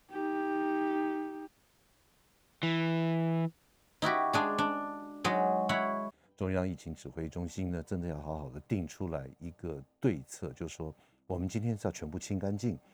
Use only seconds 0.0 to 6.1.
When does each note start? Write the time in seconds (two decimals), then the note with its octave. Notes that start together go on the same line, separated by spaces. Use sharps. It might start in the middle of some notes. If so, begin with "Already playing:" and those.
0.11 D#4 G4
2.63 E3
4.02 D#4 E4 F#4 G4
4.33 G#3 D4 G#4
4.58 D4
5.24 F#3 G#3 D#4
5.69 E4 C#5 F#5